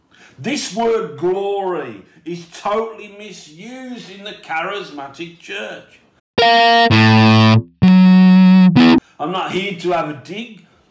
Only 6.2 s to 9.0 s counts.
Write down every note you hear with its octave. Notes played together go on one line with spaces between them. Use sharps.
A#4 F5
A2
F#3
B3 E4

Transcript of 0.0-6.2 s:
This word glory is totally misused in the charismatic church.